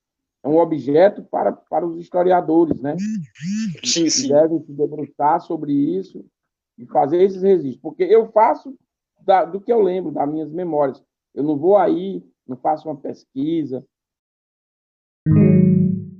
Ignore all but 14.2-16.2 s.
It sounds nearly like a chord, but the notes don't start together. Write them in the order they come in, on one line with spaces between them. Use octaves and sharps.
D#3 G#2 G#3 F#3